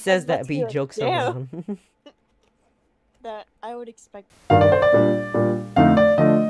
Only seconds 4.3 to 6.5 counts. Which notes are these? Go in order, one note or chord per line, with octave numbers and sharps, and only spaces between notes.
G2 D#3 G3 F5
D5
C5
D5
A#2 G3 D4
A#2 G3 D4
F2 D3 F3 A3 D#4 F5
D5
D3 F3 A3 D4 D#5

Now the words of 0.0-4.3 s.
says that, but be he like, jokes "Damn." around. that I would expect